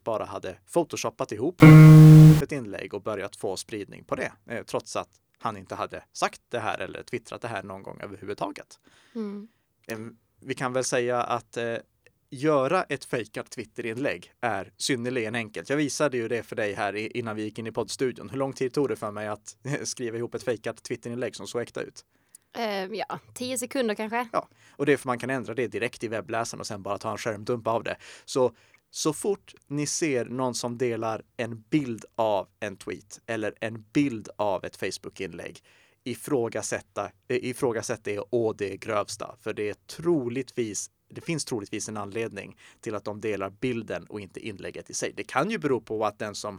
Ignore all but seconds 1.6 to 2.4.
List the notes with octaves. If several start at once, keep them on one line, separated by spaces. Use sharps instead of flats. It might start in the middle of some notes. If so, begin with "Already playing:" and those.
D#3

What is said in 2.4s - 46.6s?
ett inlägg och börjat få spridning på det, eh, trots att han inte hade sagt det här eller twittrat det här någon gång överhuvudtaget. Mm. Eh, vi kan väl säga att eh, göra ett fejkat Twitterinlägg är synnerligen enkelt. Jag visade ju det för dig här innan vi gick in i poddstudion. Hur lång tid tog det för mig att skriva ihop ett fejkat Twitterinlägg som såg äkta ut? Eh, ja, tio sekunder kanske. Ja, och det är för man kan ändra det direkt i webbläsaren och sen bara ta en skärmdump av det. Så så fort ni ser någon som delar en bild av en tweet eller en bild av ett Facebook-inlägg, ifrågasätta, eh, ifrågasätt det å det grövsta. För det är troligtvis det finns troligtvis en anledning till att de delar bilden och inte inlägget i sig. Det kan ju bero på att den som